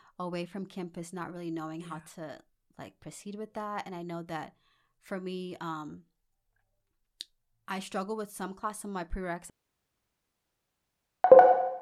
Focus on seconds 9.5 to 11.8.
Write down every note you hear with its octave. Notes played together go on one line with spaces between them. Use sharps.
F#5
C5
F#5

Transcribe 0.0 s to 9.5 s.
away from campus, not really knowing yeah. how to like proceed with that. And I know that for me, um, I struggle with some class, some of my prereqs.